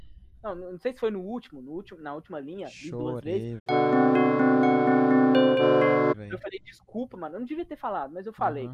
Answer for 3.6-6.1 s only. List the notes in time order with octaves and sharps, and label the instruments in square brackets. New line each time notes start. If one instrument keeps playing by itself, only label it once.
[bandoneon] B2 D3 [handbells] F#5
[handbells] C4
F#4
C4
F#5
C4
C4
C5
[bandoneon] B2 D3 [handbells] C5
[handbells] F#4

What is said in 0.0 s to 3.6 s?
Não, não sei se foi no último, no último, na última linha, li duas vezes.